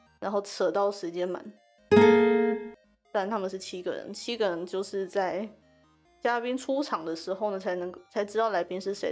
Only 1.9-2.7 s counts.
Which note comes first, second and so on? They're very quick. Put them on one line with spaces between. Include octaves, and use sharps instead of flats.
G#4 A#3 A4